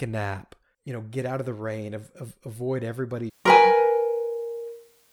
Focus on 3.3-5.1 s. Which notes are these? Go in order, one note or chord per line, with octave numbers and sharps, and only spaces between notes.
A#4 B4 G#5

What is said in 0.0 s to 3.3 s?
a nap, you know, get out of the rain, av- avoid everybody